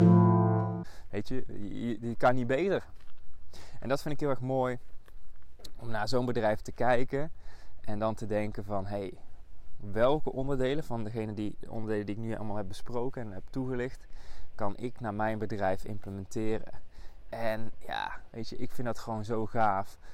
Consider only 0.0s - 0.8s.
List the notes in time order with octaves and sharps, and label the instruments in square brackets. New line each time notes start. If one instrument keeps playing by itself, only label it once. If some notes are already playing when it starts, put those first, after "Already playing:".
Already playing: [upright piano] A2 F3